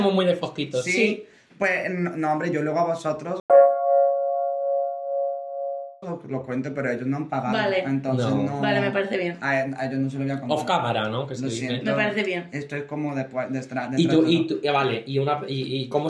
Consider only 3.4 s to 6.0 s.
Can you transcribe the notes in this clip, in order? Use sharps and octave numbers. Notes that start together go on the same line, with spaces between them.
C#5 F5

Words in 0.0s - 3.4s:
somos muy de fosquitos. Sí. Sí. Pues no, no, hombre, yo luego a vosotros